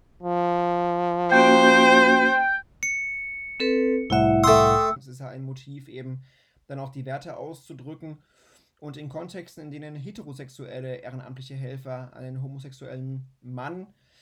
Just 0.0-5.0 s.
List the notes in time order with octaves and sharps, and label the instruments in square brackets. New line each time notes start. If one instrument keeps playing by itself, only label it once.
[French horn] F3
[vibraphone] A#3 C#4 F#4 [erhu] C5 [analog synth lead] G5
[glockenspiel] C#7
[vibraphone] C4 A4 B4
[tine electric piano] C2 A2 F#5 [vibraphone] E4 E5
[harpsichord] A3 C6 [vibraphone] E5 G5 D#6 [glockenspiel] E6